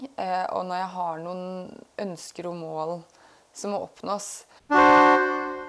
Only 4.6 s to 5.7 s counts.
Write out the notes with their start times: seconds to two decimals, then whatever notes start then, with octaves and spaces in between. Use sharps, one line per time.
4.71 D4
4.74 F#4
4.78 C5